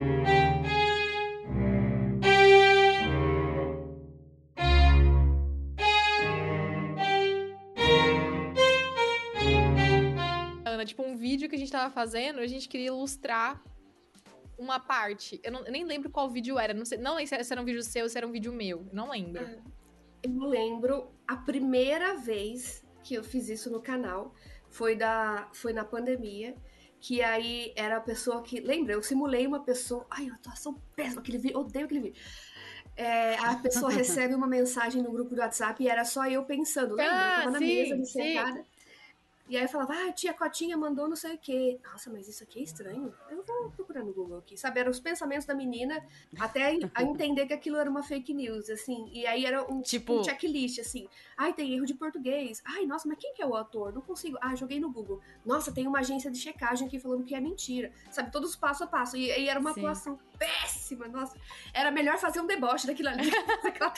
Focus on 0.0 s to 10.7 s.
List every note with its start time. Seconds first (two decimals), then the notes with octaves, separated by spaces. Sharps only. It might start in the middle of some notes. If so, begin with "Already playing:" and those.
Already playing: D#2 C#3
0.25 G4
0.65 G#4
1.44 C2 A#2
2.23 G4
3.03 D#2 C#3
4.61 C#2 C#3 F4
5.80 G#4
6.20 G2 D#3
6.99 G4
7.79 F2 D#3 A#4
8.58 C5
8.98 A#4
9.37 D#2 C#3 G#4
9.77 G4
10.17 F4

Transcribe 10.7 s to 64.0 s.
Ana? Tipo, um vídeo que a gente tava fazendo, a gente queria ilustrar uma parte. Eu, não- eu nem lembro qual vídeo era. Não sei, não lembro se era um vídeo seu ou se era um vídeo meu. Eu não lembro. Eu lembro a primeira vez que eu fiz isso no canal foi, da, foi na pandemia. Que aí era a pessoa que. Lembra? Eu simulei uma pessoa. Ai, eu atuação péssima, aquele vídeo. Odeio aquele vídeo. É, a pessoa recebe uma mensagem no grupo do WhatsApp e era só eu pensando. Lembra? Ah, eu tava na sim, mesa, sentada. E aí eu falava, ah, tia Cotinha mandou não sei o quê. Nossa, mas isso aqui é estranho. Eu vou procurar no Google aqui. Sabe, eram os pensamentos da menina até a entender que aquilo era uma fake news, assim. E aí era um, Tipo- um checklist, assim. Ai, tem erro de português. Ai, nossa, mas quem que é o autor? Não consigo. Ah, joguei no Google. Nossa, tem uma agência de checagem aqui falando que é mentira. Sabe, todos passo a passo. E aí era uma Sim. atuação péssima, nossa. Era melhor fazer um deboche daquilo ali.